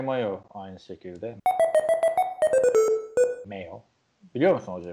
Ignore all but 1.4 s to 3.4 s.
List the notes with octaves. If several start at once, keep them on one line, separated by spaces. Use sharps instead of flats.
F#5
E5
D#5
E5
E5
F#5
D#5
C5
B4
A4
B4